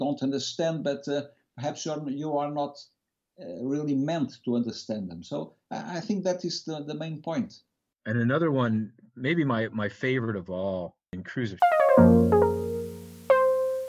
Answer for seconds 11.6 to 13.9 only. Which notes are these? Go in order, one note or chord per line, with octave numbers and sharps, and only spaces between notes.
F5
D#5
C#5
C5
F#2 F3 A#3 A#4
G#4
A#4
C5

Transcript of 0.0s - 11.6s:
don't understand but uh, perhaps you're, you are not really meant to understand them so I, think that is the, the main point. and another one maybe my, my favorite of all in cruise of